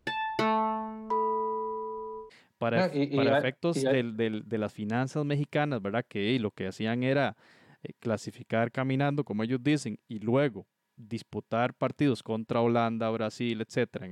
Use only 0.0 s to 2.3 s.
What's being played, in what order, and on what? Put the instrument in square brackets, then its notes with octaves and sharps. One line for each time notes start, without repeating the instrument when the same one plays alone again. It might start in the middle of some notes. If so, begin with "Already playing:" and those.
[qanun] A5
A3
[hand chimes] A4 B5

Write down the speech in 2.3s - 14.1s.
Para, No, y- y para efectos y del- del- de las finanzas mexicanas, ¿verdad? Que lo que hacían era eh, clasificar caminando, como ellos dicen, y luego disputar partidos contra Holanda, Brasil, etcétera, en